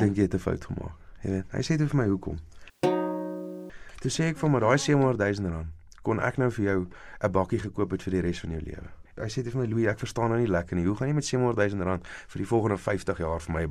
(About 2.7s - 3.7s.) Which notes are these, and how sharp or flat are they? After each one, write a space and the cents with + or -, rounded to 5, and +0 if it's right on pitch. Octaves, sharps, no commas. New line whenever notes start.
F#3 -20 D#4 +0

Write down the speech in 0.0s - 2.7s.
dink jy het 'n fout gemaak. Jy weet, hy sê toe vir my hoekom?